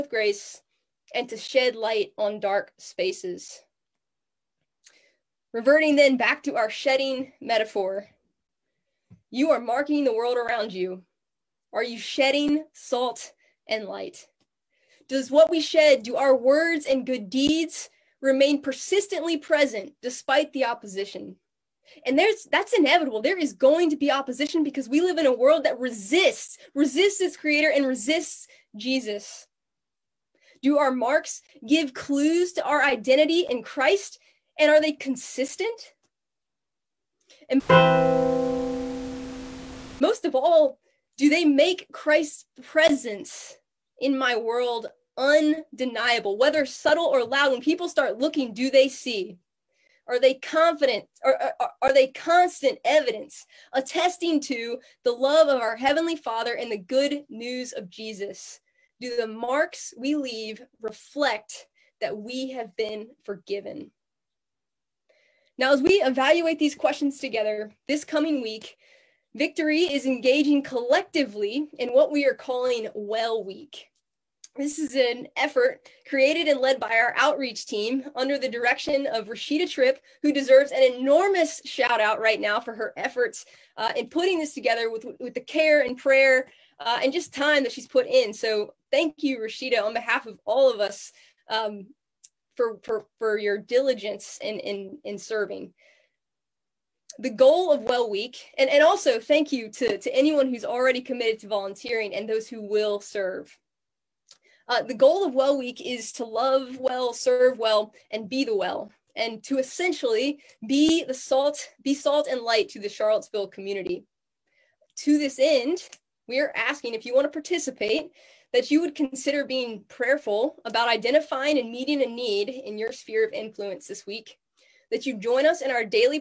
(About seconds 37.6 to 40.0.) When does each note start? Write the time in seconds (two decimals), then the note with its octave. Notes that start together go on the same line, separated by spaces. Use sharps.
37.69 E3 C4 B4 C5